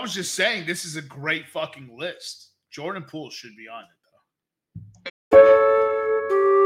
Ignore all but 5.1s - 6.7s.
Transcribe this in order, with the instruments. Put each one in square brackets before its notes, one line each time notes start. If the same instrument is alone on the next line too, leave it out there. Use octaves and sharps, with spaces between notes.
[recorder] A4 [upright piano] C#5
[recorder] G4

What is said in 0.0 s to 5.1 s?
was just saying, this is a great fucking list. Jordan Poole should be on it though.